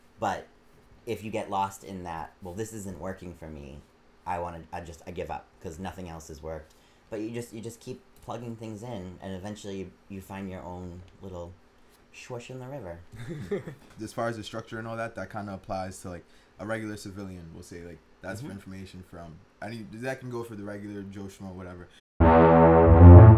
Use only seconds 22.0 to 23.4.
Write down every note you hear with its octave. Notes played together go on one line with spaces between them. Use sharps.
E2
E2
F2
A2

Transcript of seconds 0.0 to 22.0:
But if you get lost in that, well, this isn't working for me. I want to. I just I give up because nothing else has worked. But you just you just keep plugging things in, and eventually you, find your own little swish in the river. as far as the structure and all that, that kind of applies to like a regular civilian. We'll say like that's Mhm. for information from any that can go for the regular Joe Schmo whatever.